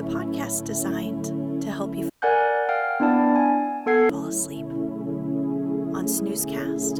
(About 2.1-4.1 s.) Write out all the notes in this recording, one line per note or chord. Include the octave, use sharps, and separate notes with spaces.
A#4 D5 F#5 G#5 F#6 G6
F5 G5 F6
B3 D4 E4 D5 A5
G#5
B3 A4 F#5 G#6 C7